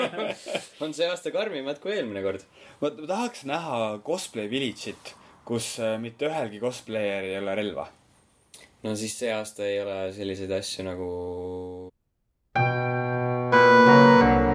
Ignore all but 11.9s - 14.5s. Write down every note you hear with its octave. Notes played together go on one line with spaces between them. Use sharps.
B2 G5
A#2 B4
C#3 F#3 A#5
C2 D3